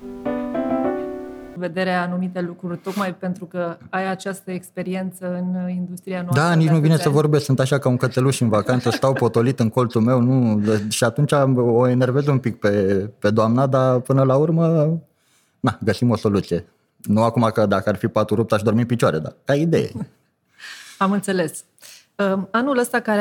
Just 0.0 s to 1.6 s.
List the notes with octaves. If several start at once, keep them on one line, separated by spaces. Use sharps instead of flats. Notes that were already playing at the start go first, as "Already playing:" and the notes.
Already playing: G3 B3
B3 D4
C4 E4
C4 E4
D4 F#4